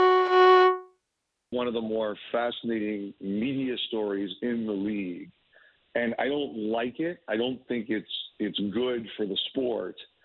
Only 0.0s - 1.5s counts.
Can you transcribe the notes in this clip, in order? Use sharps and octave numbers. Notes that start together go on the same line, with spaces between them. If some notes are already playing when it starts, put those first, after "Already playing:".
Already playing: F#4
F#4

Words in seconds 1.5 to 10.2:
one of the more fascinating media stories in the league, and I don't like it. I don't think it's it's good for the sport.